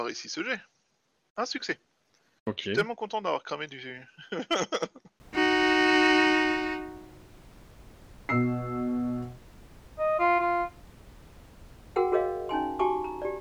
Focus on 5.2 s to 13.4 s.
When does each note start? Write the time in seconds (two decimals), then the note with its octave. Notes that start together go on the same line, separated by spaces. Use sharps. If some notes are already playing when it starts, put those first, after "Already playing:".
5.35 D#4 F#4
8.29 B2 E6 C7
9.99 D#5
10.19 F4
10.40 F4
11.96 F#4 G#4 A#4 F#5 G5
12.12 F#4 G#4 A#4 C#5 D#5 F5
12.49 C#4 D#4 G#5 C6
12.79 F#4 G4 G#5 A5 C#6 D6
13.04 A#5
13.22 G4 D5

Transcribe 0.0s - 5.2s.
réussi ce jet. Un succès. Ok. Tellement content d'avoir cramé du.